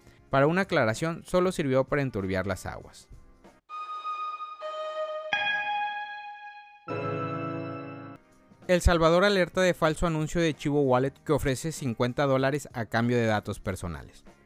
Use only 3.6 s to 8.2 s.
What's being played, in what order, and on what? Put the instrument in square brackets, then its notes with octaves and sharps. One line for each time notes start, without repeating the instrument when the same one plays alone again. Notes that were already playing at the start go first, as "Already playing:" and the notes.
[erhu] D#6
D#5
[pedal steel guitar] G#5
[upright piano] G#1 C#3 B4 [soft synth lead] A2 [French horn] E3 [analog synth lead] E6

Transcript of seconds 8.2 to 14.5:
El Salvador alerta de falso anuncio de Chivo Wallet que ofrece 50 dólares a cambio de datos personales.